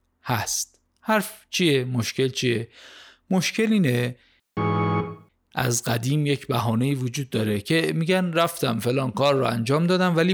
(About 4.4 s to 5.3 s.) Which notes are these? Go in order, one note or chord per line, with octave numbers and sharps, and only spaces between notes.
G#2 E3 G#4 C#6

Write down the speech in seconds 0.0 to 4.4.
هست. حرف چیه؟ مشکل چیه؟ مشکل اینه